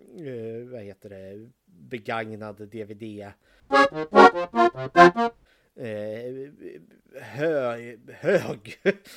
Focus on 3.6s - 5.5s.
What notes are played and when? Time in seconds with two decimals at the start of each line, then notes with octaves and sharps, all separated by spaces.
3.72 C#4 G#4 C#5
3.93 D#3
4.14 G#3 C#4 F#4 A#4
4.34 F3
4.55 A#3 F4
4.76 C3
4.96 F3 C4 F4 C5
5.16 A#3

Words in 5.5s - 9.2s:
eh, hög, hög